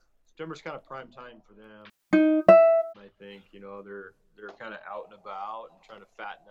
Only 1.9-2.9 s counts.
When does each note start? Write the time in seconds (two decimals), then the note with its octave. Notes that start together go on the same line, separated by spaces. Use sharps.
2.13 D#4
2.49 E5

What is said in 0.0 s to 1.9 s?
September's kind of prime time for them.